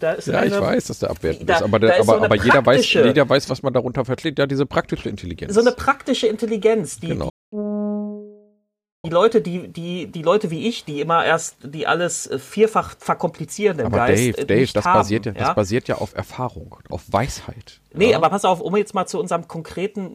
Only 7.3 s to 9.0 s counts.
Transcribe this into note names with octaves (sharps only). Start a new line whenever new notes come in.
G#3